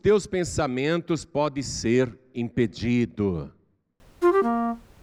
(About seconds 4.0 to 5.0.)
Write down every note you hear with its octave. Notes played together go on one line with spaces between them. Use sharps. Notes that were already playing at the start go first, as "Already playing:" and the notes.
F4
G4
A#3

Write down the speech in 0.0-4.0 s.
teus pensamentos pode ser impedido.